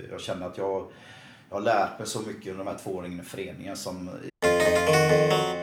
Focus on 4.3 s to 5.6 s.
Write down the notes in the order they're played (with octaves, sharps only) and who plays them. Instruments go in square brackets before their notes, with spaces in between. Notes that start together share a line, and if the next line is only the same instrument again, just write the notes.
[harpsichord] F2 F4
D#4
F2
F4
D#3
F#4
F2
F#3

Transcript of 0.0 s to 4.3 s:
Jag känner att jag jag har lärt mig så mycket under de här två åren i föreningen som